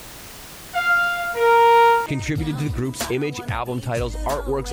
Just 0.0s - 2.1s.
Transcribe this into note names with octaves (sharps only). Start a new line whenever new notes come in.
F5
A#4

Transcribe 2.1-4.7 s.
contributed to the group's image, album titles, artworks,